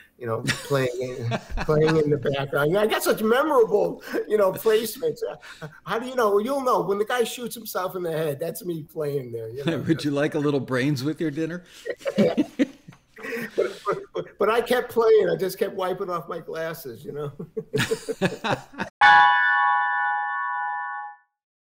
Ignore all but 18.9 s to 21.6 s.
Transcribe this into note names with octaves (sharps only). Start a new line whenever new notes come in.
G#5 B5 C#6 F#6 A6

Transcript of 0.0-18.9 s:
you know, playing in, playing in the background. I got such memorable, you know, placements. How do you know? You'll know when the guy shoots himself in the head. That's me playing there. You know? Would you like a little brains with your dinner? but, but, but, I kept playing. I just kept wiping off my glasses, you know.